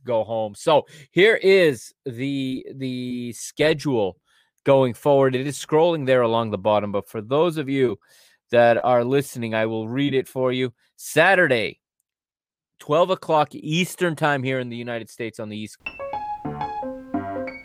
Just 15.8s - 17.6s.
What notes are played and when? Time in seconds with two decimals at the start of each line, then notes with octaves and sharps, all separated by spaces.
15.86 E7
15.99 C#5
16.13 G#5
16.45 D2
16.61 G#5
16.82 C4
17.14 G2
17.36 C4
17.47 C#7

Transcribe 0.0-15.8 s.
go home. So here is the the schedule going forward. It is scrolling there along the bottom, but for those of you that are listening, I will read it for you. Saturday, 12 o'clock Eastern time here in the United States on the East